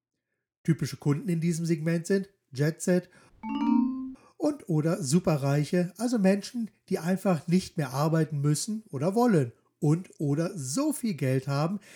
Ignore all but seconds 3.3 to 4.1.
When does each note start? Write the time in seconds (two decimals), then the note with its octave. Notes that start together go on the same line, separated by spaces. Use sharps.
3.43 A3
3.49 C#4
3.55 D4
3.61 A#3
3.67 C4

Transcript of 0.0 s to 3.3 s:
Typische Kunden in diesem Segment sind Jetset